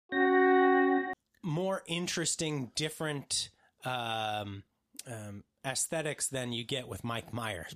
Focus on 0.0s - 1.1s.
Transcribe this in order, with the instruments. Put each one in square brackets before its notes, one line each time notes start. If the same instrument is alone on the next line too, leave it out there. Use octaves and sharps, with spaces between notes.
[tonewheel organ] C#4 G5 A#6 [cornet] F#4